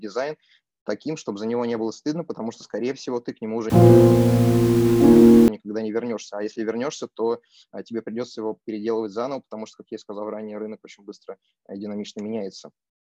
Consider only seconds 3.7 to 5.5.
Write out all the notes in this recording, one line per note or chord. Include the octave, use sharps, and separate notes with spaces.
A#2 F3 B3 F4
D#3 A#3 C#4 F4